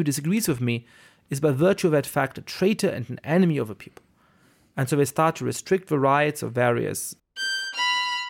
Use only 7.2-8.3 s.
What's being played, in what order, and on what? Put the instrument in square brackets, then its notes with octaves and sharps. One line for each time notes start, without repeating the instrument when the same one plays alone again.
[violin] G6
B5 F6